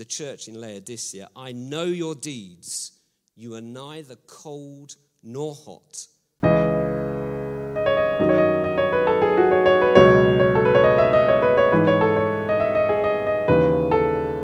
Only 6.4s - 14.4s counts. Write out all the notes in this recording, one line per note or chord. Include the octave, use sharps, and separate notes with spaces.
C#2 C#3 E3 D#5
D#5
C#5
D#5
F#2 D#3 F#3 D#5
C#5
D#5
D#5
C#5
B4
A4
G#4
F#4
C#5
C#5
B4
C#2 B2 F#3 C#5
C#5
A4
B4
C#5
D#5
E5
D#5
C#5
B4
C#5
G#2 E3 B4
C#5
A4
C#5
D#5
E5
D#5
G#4
D#5
D#5
D#2 C#3 E3 B4
A4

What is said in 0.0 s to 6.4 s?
church in Laodicea I know your deeds. You are neither cold nor hot.